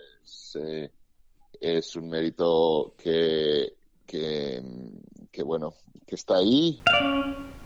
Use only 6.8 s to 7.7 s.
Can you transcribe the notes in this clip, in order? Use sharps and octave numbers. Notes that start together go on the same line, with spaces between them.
F5
D5
C#4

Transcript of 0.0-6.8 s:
es, eh, es un mérito que, que, que, bueno, que está ahí,